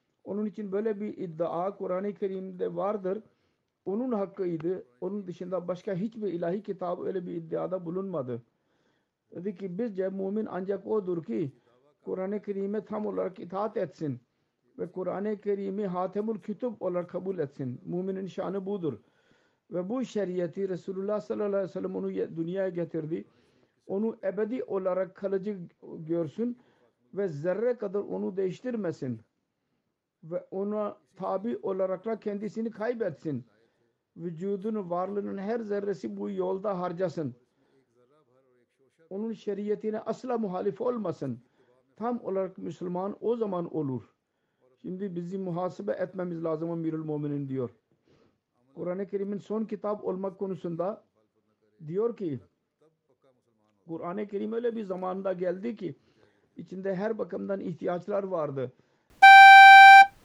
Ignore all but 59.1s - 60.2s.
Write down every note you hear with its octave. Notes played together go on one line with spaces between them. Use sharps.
G5